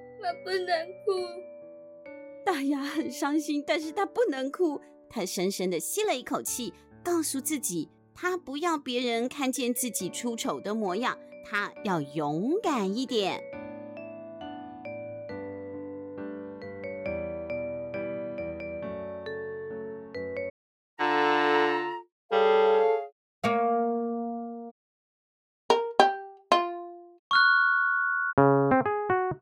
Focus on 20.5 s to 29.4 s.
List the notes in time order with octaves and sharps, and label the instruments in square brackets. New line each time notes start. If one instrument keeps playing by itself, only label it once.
[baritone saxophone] D3 [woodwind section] F4 A4 A#5
[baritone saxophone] G3 [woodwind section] G#4 C#5 F5 [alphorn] A4
[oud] A#3 C#5 F5
[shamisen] A#4
G4
F4
[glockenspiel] C#6 F6 F#6
[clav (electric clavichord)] C#3
C4
G#4
F#4